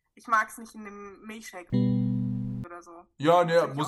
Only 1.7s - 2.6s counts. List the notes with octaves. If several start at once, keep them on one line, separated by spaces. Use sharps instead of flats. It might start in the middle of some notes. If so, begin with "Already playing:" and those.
B2 G3 B3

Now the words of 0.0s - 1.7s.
ich mag es nicht in dem Milchshake